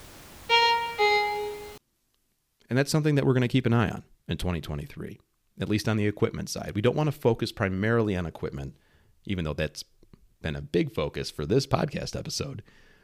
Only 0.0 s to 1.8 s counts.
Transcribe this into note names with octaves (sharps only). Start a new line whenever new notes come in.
A#4
G#4